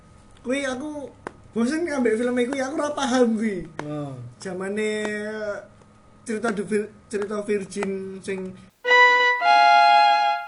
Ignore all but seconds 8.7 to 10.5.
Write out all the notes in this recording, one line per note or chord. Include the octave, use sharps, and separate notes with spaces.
B4 B5
F5 G#5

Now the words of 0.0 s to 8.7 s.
kuwi aku bosen ambek film kuwi aku ora paham kuwi Oh. zamane cerita Vir- cerita virgin sing